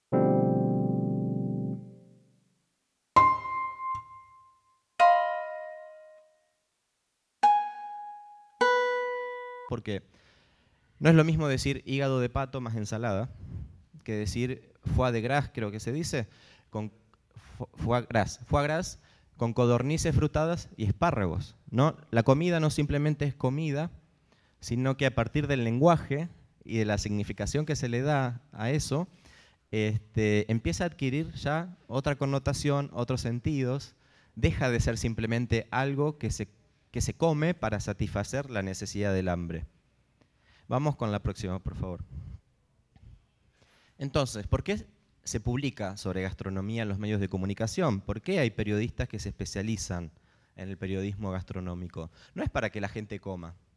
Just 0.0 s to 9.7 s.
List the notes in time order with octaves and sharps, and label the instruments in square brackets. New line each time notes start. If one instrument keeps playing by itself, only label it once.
[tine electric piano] B2 D3 F3 G3 A3 C4
[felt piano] C6
[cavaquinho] D#5 F5 B5 C6
G#5
B4